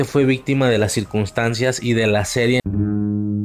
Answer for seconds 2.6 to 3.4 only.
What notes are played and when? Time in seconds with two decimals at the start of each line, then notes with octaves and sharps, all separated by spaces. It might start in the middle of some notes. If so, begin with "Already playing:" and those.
2.66 G2
2.73 G#2